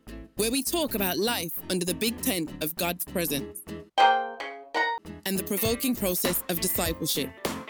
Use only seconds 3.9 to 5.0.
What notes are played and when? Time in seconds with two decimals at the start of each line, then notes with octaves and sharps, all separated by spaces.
3.98 A#3 G#4 C5 G5
4.40 C#3
4.74 A#4 F#5 A#5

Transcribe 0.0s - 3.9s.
where we talk about life under the big tent of God's presence